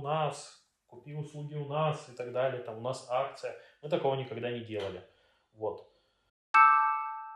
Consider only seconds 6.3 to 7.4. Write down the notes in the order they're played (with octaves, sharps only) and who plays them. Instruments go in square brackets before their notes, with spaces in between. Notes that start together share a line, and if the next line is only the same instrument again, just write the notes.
[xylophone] A5 D6 E6 G6 C#7 E7